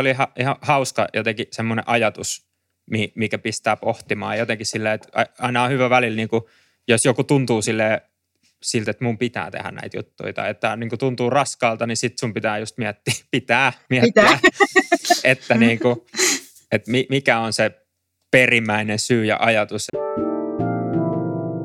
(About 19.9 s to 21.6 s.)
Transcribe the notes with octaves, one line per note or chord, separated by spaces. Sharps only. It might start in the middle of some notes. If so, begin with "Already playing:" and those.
G4 A4 D5
A#3 D#4 E4 G4
A#2 F3 C4 G4 F5
C#3 E3 E4
A#4